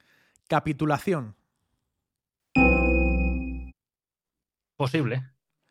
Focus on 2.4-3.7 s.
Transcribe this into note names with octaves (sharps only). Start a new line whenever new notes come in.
B1 E3 C4 D#7